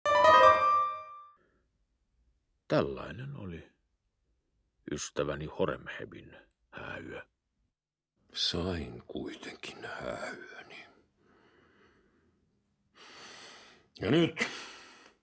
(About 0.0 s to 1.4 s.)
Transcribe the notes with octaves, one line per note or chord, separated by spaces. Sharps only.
D5
B5
D#5
C5
D6